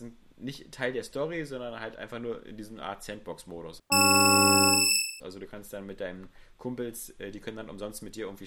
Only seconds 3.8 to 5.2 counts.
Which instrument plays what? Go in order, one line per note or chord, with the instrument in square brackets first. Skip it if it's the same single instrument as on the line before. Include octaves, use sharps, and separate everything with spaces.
[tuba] G2 [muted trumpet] C#4 [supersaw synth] E7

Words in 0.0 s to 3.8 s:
sind nicht Teil der Story, sondern halt einfach nur in diesem Art Sandbox-Modus.